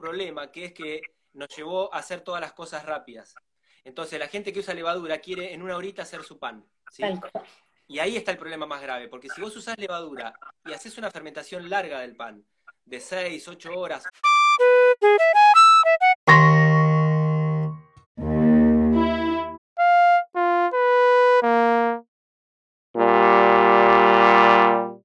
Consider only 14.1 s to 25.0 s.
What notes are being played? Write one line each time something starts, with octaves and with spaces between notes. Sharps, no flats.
D6
B4
G#4
E5
G#5
E6
E5
F#5
D#2 C6 C#6 A#6
D#2
E4
F5
F4
B4
A#3
A#2 G3